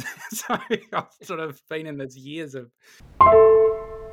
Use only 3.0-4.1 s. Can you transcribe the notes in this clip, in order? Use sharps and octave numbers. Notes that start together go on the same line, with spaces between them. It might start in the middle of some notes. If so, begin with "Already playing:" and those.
C6
E5
A4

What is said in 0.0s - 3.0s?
so I've sort of been in those years of,